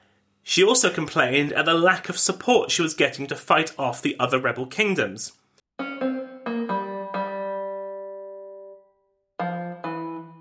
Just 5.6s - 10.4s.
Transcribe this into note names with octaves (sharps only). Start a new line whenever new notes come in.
C#4
C4
A#3
G3
G3
F3
E3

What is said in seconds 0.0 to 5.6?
She also complained at the lack of support she was getting to fight off the other rebel kingdoms,